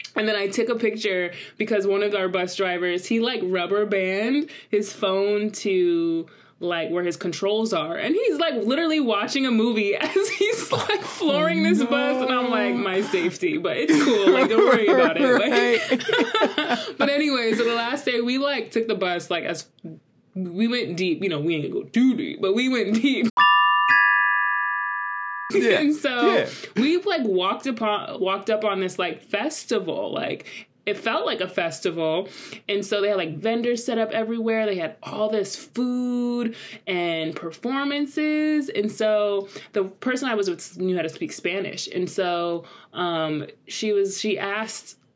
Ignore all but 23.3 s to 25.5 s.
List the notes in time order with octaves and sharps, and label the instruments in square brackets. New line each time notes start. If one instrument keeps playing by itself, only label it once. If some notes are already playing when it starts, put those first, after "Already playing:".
[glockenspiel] B5 D6 A6 F7
G#6 A6 B6 D#7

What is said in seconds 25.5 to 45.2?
Yeah, and so yeah. we like walked upon walked up on this like festival. Like it felt like a festival. And so they had like vendors set up everywhere. They had all this food and performances. And so the person I was with knew how to speak Spanish. And so um she was she asked